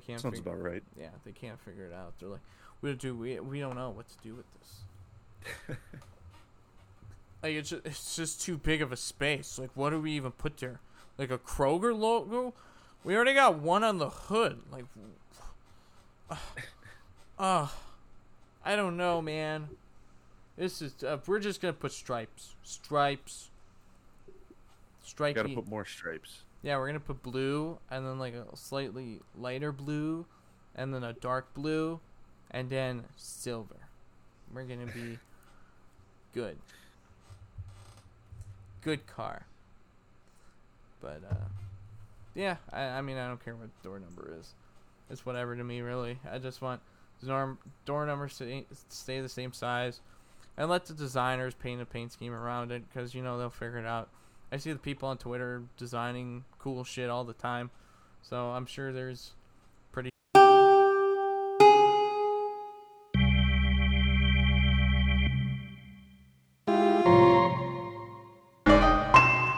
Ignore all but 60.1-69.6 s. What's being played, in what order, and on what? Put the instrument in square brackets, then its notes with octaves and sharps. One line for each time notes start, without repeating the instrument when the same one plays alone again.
[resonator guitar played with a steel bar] G4
G#4
[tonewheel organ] C#2 C3 G3
[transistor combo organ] G#3 E4 G4 [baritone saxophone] F4
[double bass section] C2 A2 [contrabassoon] F3 [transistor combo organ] C#5 A#5 C6
[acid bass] F1 [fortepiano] G#2 D5
[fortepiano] D#5 G5
[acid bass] B2 [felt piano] C6 E7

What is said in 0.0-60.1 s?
can't. Sounds figure, about right. Yeah, they can't figure it out. They're like, we do we we don't know what to do with this. like it's just, it's just too big of a space. Like, what do we even put there? Like a Kroger logo? We already got one on the hood. Like, uh, I don't know, man. This is uh, we're just gonna put stripes, stripes, stripey. Got to put more stripes. Yeah, we're gonna put blue and then like a slightly lighter blue, and then a dark blue, and then silver. We're gonna be good. Good car. But uh, yeah, I, I mean I don't care what door number is. It's whatever to me really. I just want norm door numbers to stay the same size. and let the designers paint a paint scheme around it because you know they'll figure it out. I see the people on Twitter designing cool shit all the time, so I'm sure there's pretty